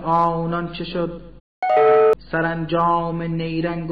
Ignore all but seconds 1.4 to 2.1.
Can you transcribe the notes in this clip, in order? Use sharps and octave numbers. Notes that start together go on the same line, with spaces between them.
F#5
D#5
A4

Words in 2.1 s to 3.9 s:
سرانجام نیرنگ